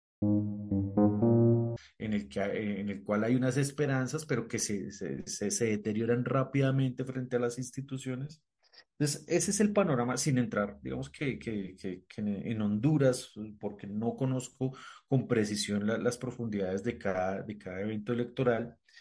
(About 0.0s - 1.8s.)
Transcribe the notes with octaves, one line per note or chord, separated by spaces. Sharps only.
G#2
G2
G#2
A#2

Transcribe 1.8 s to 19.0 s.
en el, que, en el cual hay unas esperanzas, pero que se, se, se deterioran rápidamente frente a las instituciones entonces, ese es el panorama sin entrar, digamos que, que, que, en Honduras, porque no conozco con precisión las profundidades de cada, de cada evento electoral,